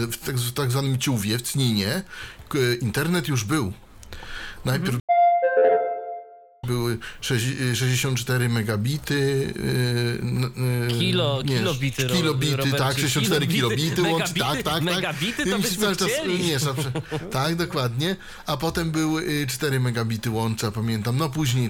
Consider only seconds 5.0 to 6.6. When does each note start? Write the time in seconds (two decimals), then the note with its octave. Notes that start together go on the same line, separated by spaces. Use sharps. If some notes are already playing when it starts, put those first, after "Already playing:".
5.09 F5
5.42 C5
5.57 A4
5.64 F5